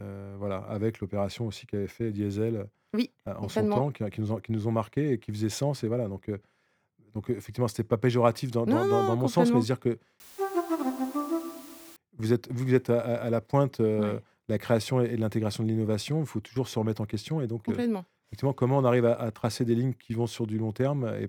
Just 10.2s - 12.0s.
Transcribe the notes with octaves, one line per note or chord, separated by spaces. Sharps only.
G4
F4
E4
D4
C4
C4
D4
E4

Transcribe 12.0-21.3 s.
vous êtes, vous êtes à, la pointe euh, de la création et de l'intégration de l'innovation, il faut toujours se remettre en question. Et donc, euh, complètement. effectivement, comment on arrive à, tracer des lignes qui vont sur du long terme et